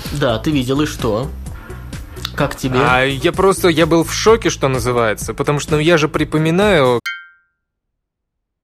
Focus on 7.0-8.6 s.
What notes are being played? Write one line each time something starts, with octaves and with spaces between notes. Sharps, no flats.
F6 G6 A#6 C7 C#7 G7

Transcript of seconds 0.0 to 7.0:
Да, ты видел, и что? Как тебе? А я просто, я был в шоке, что называется, потому что ну, я же припоминаю,